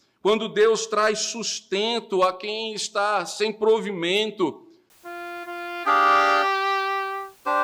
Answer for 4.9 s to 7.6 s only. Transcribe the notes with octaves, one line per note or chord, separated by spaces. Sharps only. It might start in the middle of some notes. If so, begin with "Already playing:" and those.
F4
F4
D4 G4 G#4 D5 F5
D4 G4 C5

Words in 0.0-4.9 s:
quando Deus traz sustento a quem está sem provimento,